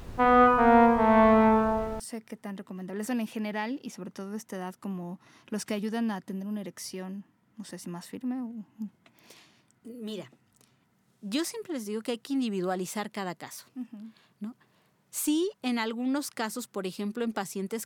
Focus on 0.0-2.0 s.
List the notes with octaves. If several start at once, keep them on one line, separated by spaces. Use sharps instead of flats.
B3
A#3
A3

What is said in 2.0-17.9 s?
sé qué tan recomendables son en general y sobre todo de esta edad, como los que ayudan a tener una erección, no sé si más firme o... Mira, yo siempre les digo que hay que individualizar cada caso, ¿no? Sí, en algunos casos, por ejemplo, en pacientes